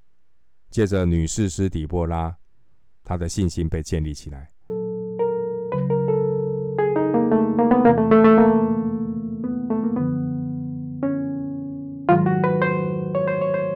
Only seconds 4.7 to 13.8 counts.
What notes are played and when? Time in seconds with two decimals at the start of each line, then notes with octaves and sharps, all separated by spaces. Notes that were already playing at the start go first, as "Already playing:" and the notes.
Already playing: A#2 F#3 A4
5.19 A#4
5.72 D2 C#3 F#3 B4
5.90 A#4
6.08 A4
6.79 G#4
6.96 D#4
7.14 A#3
7.32 A3
7.59 A#3
7.71 B3
7.84 E2 C3 E3 A#3
7.97 A3
8.11 A3
8.25 A3
8.38 A#3
9.44 B3
9.70 A3
9.84 A#3
9.96 F#2 D3 F3 B3
11.03 C#4
12.09 G#2 D#3 F#3 F4
12.26 F#4
12.44 B4
12.62 C5
13.15 C#5
13.28 C5
13.41 C#5
13.54 C5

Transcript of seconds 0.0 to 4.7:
借着女士师底波拉，他的信心被建立起来，